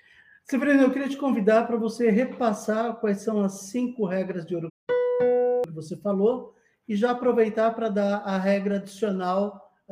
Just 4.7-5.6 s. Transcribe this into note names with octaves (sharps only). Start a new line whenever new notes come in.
B4
B3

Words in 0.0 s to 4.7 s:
Severino, eu queria te convidar para você repassar quais são as cinco regras de ouro